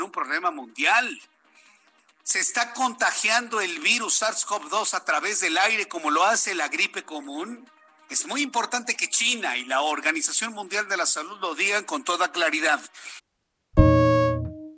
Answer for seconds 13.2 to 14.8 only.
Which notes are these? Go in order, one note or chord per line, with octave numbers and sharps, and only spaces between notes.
E2 A#2 D#4 C#5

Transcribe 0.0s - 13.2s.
un problema mundial. Se está contagiando el virus SARS-CoV-2 a través del aire como lo hace la gripe común. Es muy importante que China y la Organización Mundial de la Salud lo digan con toda claridad.